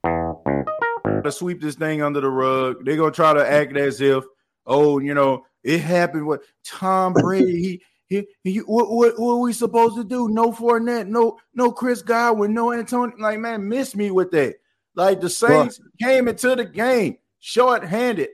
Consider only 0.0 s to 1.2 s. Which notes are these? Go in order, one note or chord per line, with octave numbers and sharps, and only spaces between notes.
E2
C#2
D#5
A#4
G#1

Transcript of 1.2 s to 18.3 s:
to sweep this thing under the rug. They're gonna try to act as if, oh, you know, it happened with Tom Brady. He, he, he what, what, what, are we supposed to do? No Fournette, no, no Chris Godwin, no Antonio. Like, man, miss me with that. Like the Saints came into the game short-handed,